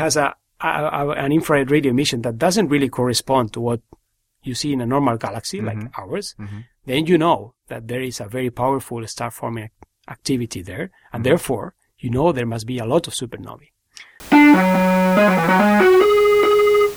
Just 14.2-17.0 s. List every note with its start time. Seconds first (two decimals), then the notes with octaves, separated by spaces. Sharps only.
14.33 D4
14.54 F#3
14.75 F#3
15.17 G#3
15.28 F#3
15.38 E3
15.49 F#3
15.59 G#3
15.80 F#4
16.01 G#4
16.43 G#4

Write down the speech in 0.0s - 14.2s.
has a, a, a, an infrared radio emission that doesn't really correspond to what you see in a normal galaxy like Mhm. ours, Mhm. then you know that there is a very powerful star forming activity there. And Mhm. therefore, you know there must be a lot of supernovae.